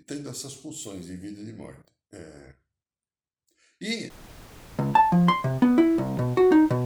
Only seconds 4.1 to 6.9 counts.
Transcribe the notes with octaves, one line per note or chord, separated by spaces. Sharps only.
C#2
A5
F3
C6
C3
B3
E4
C2
B2
F#4
D#4
B2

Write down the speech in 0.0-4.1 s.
tendo essas pulsões de vida e de morte. É, e